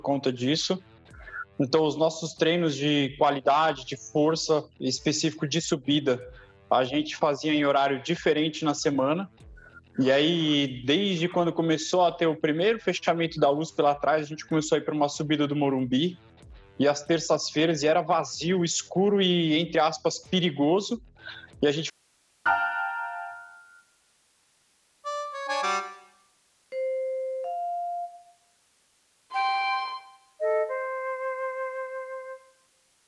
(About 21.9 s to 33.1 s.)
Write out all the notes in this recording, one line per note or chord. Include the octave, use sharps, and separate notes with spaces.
F5 G5 A5 A#5 F6 F#6
D5
C#5
D4 C#5 G#5
G3 F#4 D6
C5
F5
G5 C6
A4 D#5
C5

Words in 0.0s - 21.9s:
conta disso. Então, os nossos treinos de qualidade, de força, específico de subida, a gente fazia em horário diferente na semana. E aí, desde quando começou a ter o primeiro fechamento da USP lá atrás, a gente começou a ir para uma subida do Morumbi. E às terças-feiras, e era vazio, escuro e, entre aspas, perigoso. E a gente